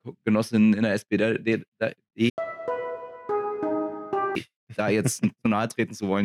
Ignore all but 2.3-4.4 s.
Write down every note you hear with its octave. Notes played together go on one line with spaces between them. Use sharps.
E5
B4
G#4
D#4
G4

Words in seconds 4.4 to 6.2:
da jetzt zu nahe treten zu wollen.